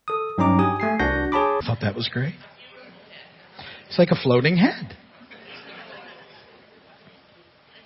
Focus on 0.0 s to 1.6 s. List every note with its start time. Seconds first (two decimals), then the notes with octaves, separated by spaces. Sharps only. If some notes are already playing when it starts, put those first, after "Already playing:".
0.08 A4 D#6
0.38 G2 F#3 C#4 D#4 A#5 D6
0.59 G4 G#5 D#6
0.80 A3 G#5 C7
0.99 C2 D4 F#4 F#5 G6 A#6
1.32 G#4 C#5 A5 B5 D6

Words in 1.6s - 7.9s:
thought that was great. It's like a floating head.